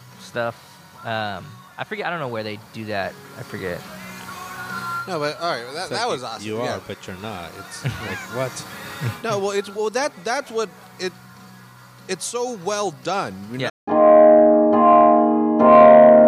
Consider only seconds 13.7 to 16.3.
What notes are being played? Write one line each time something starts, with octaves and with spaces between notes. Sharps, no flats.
D#3 A#3 F4 G#4
D#3 A#3 F4 G#4
C3 D#3 A#3 F4